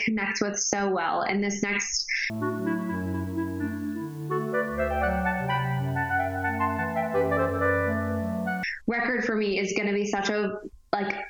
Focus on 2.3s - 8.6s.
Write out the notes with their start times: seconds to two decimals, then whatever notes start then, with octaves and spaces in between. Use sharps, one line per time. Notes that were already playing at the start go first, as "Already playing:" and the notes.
Already playing: A2 A3
2.41 D4 F#4
2.54 F#3
2.66 E4
2.89 F#2 E4
3.12 E4
3.24 F#2
3.36 E4
3.59 A3 D4
3.95 D3 E4
4.30 A3 F#4 A4
4.53 B4 D5
4.65 D2
4.78 C5 E5
4.91 G5
5.01 F#3 D5 F#5
5.24 F#5 A5
5.36 C3
5.48 G5 B5
5.72 F#2
5.95 F#5 A5
6.07 F#2 F#5
6.19 E5 G5
6.42 A3 F#5 A5
6.60 A5 C6
6.78 E3 F#5 A5
6.95 E5 G5
7.13 F#2 G4 B4
7.30 D5
7.37 A4 C5
7.49 F#2
7.60 B4 D5
7.84 A3
8.20 F#3
8.46 F#5